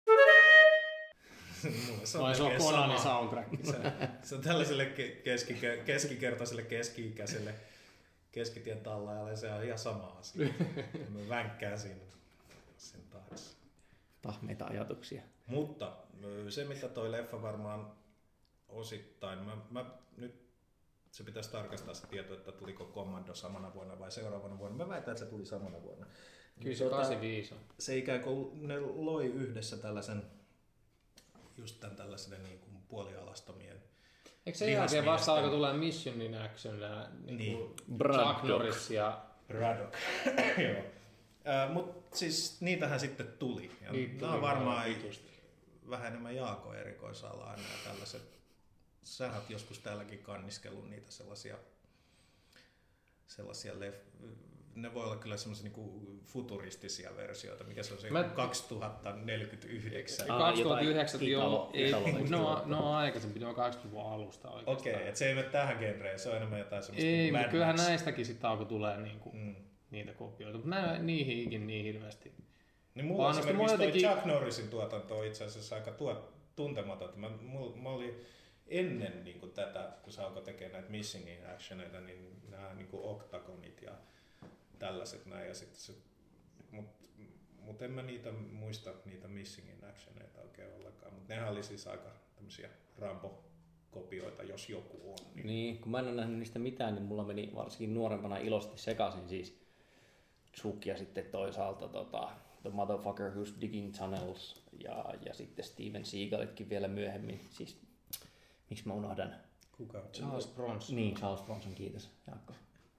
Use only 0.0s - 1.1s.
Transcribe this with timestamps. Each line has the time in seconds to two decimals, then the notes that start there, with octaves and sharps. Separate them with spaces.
0.07 A4
0.17 C#5
0.27 D#5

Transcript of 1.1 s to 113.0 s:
se Vai se on Konanin soundtrack. Se, se on tällaiselle ke- keski, keskikertaiselle keski-ikäiselle keskitien tallaajalle se on ihan sama asia. Mä vänkkään siinä sen taakse. Tahmeita ajatuksia. Mutta se, mitä toi leffa varmaan osittain, mä, mä nyt se pitäisi tarkastaa se tieto, että tuliko Commando samana vuonna vai seuraavana vuonna. Mä väitän, että se tuli samana vuonna. Kyllä se Tota, 85 on. se ikään kuin ne loi yhdessä tällaisen just tämän tällaisen niin kuin puolialastomien Eikö sen Lihasmiesten. jälkeen vasta alkoi tulla Mission in Action niin Niin. Chuck Norris ja Braddock. Joo. Mutta siis niitähän sitten tuli. Ja Niitä nämä on varmaan vähän enemmän Jaako erikoisalaa nämä tällaiset. Sä oot joskus täälläkin kanniskellut niitä sellaisia, sellaisia leff- ne voi olla kyllä semmoisia niinku futuristisia versioita. Mikä se on se Mä- 2049? Ah, 2009, jotain joo, ei, Italo- ne on, ne on aikaisempi, ne on 80-luvun alusta oikeastaan. Okei, okay, että se ei mene tähän genreen, se on enemmän jotain semmoista Ei, kuin Mad kyllähän näistäkin sitten alkoi tulee niinku, Mm. Niitä kopioita, mutta mä en niihin ikin niin hirveästi. Niin mulla Vaan esimerkiksi mulla toi jotenkin- Chuck Norrisin tuotanto on itse asiassa aika tuot, tuntematon. Mä, mulla, mä olin ennen niin kuin tätä, kun se alkoi tekemään näitä missing in actioneita, niin nämä niin kuin octagonit ja tällaiset näin. Ja sitten se, mut, mut en mä niitä muista, niitä missing in actioneita oikein ollenkaan. Mutta nehän oli siis aika tämmöisiä Rambo-kopioita, jos joku on. Niin. Niin, kun mä en ole nähnyt niistä mitään, niin mulla meni varsinkin nuorempana ilosti sekaisin siis Chuck ja sitten toisaalta tota, The Motherfucker Who's Digging Tunnels ja, ja sitten Steven Seagalitkin vielä myöhemmin. Siis, miksi mä unohdan? Kuka on? Charles Bronson. Niin, Charles Bronson, kiitos Jaakko